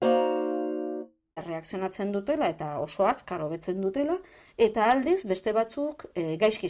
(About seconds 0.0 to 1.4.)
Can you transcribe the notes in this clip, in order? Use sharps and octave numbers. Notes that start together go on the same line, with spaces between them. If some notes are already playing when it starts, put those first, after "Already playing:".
A#3 D#4 F#4 C5 D5 F5